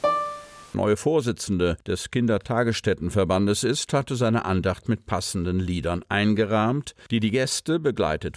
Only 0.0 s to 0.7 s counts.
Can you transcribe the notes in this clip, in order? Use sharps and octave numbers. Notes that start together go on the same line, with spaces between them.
D5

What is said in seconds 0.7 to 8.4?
neue Vorsitzende des Kindertagesstättenverbandes ist, hatte seine Andacht mit passenden Liedern eingerahmt, die die Gäste, begleitet